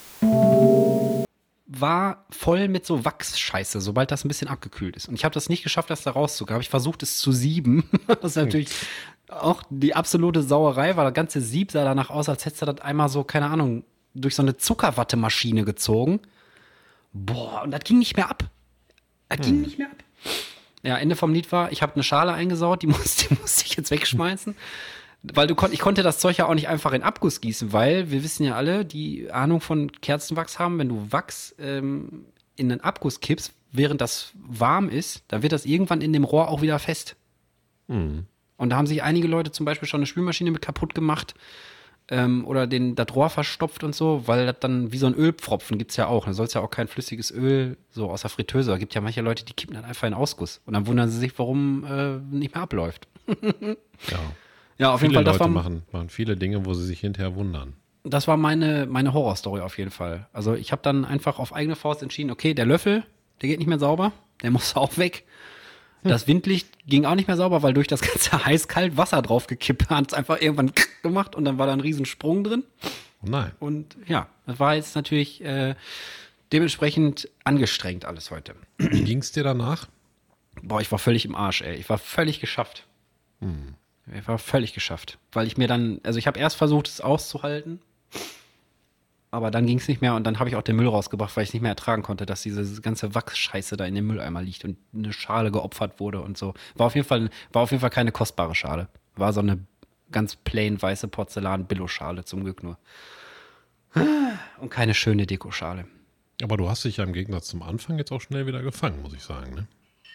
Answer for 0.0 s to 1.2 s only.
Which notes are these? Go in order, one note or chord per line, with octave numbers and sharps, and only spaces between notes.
A3
C3
G3
C#3
A#3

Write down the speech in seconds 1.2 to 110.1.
war voll mit so Wachsscheiße, sobald das ein bisschen abgekühlt ist. Und ich habe das nicht geschafft, das da rauszukriegen. Habe ich versucht, es zu sieben. das ist natürlich auch die absolute Sauerei, weil das ganze Sieb sah danach aus, als hättest du das einmal so, keine Ahnung, durch so eine Zuckerwattemaschine gezogen. Boah, und das ging nicht mehr ab. Das hm. ging nicht mehr ab. Ja, Ende vom Lied war, ich habe eine Schale eingesaut, die musste, die musste ich jetzt wegschmeißen. Weil du kon ich konnte das Zeug ja auch nicht einfach in Abguss gießen, weil wir wissen ja alle, die Ahnung von Kerzenwachs haben, wenn du Wachs ähm, in einen Abguss kippst, während das warm ist, dann wird das irgendwann in dem Rohr auch wieder fest. Mhm. Und da haben sich einige Leute zum Beispiel schon eine Spülmaschine mit kaputt gemacht, ähm, oder den, das Rohr verstopft und so, weil das dann wie so ein Ölpfropfen gibt's ja auch. Da soll's ja auch kein flüssiges Öl so aus der Fritteuse. Da gibt ja manche Leute, die kippen dann einfach in Ausguss. Und dann wundern sie sich, warum äh, nicht mehr abläuft. ja. Ja, auf viele jeden Fall. Das Leute war, machen, machen viele Dinge, wo sie sich hinterher wundern. Das war meine, meine Horrorstory auf jeden Fall. Also ich habe dann einfach auf eigene Faust entschieden, okay, der Löffel, der geht nicht mehr sauber, der muss auch weg. Das Windlicht ging auch nicht mehr sauber, weil durch das ganze heiß-kalt Wasser draufgekippt hat es einfach irgendwann gemacht und dann war da ein Riesensprung drin. Oh nein. Und ja, das war jetzt natürlich äh, dementsprechend angestrengt alles heute. Wie ging es dir danach? Boah, ich war völlig im Arsch, ey. Ich war völlig geschafft. Hm. Ich war völlig geschafft. Weil ich mir dann, also ich habe erst versucht, es auszuhalten, aber dann ging es nicht mehr und dann habe ich auch den Müll rausgebracht, weil ich nicht mehr ertragen konnte, dass diese ganze Wachsscheiße da in dem Mülleimer liegt und eine Schale geopfert wurde und so. War auf jeden Fall, war auf jeden Fall keine kostbare Schale. War so eine ganz plain weiße Porzellan-Billo-Schale zum Glück nur. Und keine schöne Dekoschale. Aber du hast dich ja im Gegensatz zum Anfang jetzt auch schnell wieder gefangen, muss ich sagen, ne?